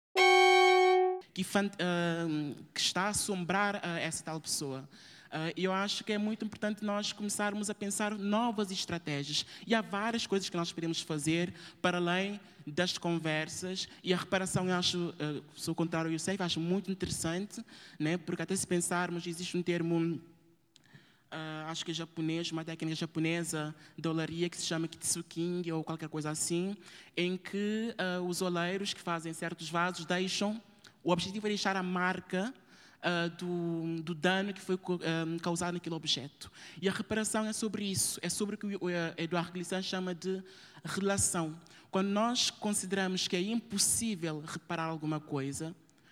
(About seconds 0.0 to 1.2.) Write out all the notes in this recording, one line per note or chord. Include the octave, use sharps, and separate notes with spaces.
F#4 G5 C#6